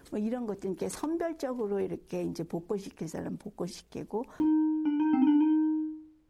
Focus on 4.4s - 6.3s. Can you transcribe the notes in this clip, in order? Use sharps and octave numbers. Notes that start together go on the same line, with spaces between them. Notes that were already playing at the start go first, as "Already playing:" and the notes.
Already playing: D#4
D4
D#4
C4
D#4
D4
D#4